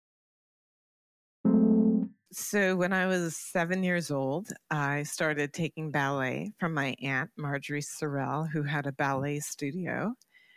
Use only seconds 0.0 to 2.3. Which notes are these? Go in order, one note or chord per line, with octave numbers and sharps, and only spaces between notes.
F#3 G#3 A3 C4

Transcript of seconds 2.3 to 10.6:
So, when I was seven years old, I started taking ballet from my aunt, Marjorie Sorrell, who had a ballet studio.